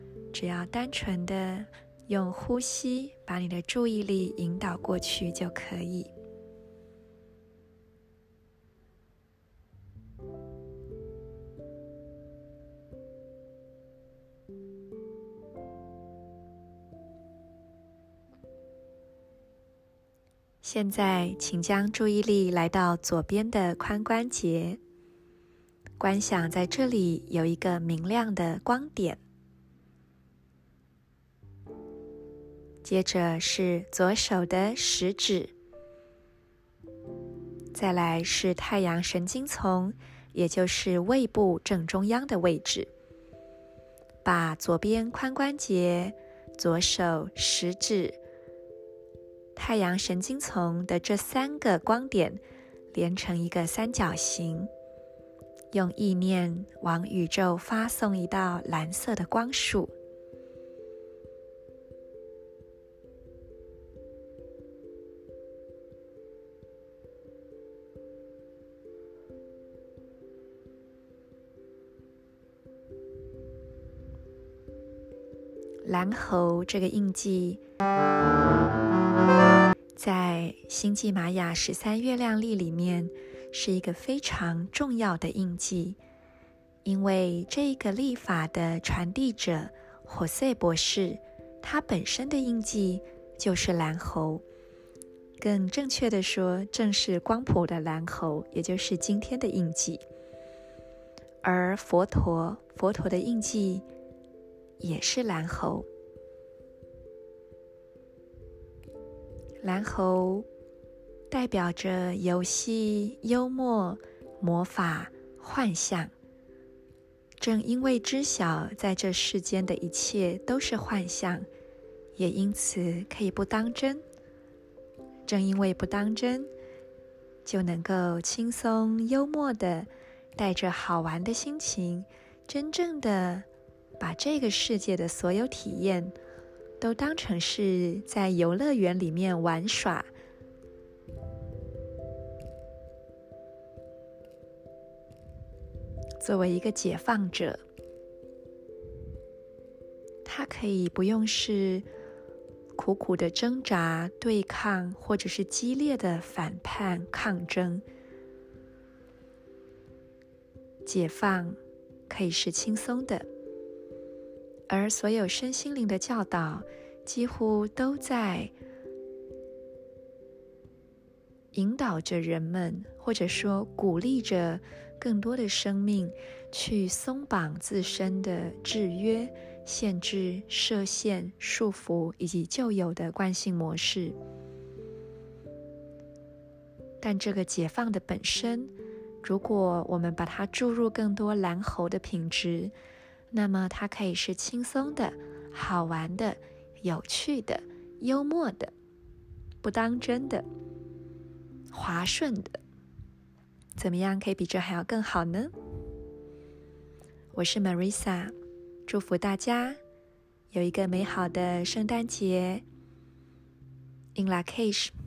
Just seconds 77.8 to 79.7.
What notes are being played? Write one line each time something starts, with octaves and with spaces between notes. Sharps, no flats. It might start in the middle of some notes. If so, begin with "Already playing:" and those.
Already playing: G3
D3
D#2
A2
A2
F#3
F#3
C5
A2 D5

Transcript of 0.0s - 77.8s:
只要单纯的。用呼吸把你的注意力引导过去就可以。现在，请将注意力来到左边的髋关节，观想在这里有一个明亮的光点。接着是左手的食指，再来是太阳神经丛，也就是胃部正中央的位置。把左边髋关节、左手食指、太阳神经丛的这三个光点连成一个三角形，用意念往宇宙发送一道蓝色的光束。蓝猴这个印记，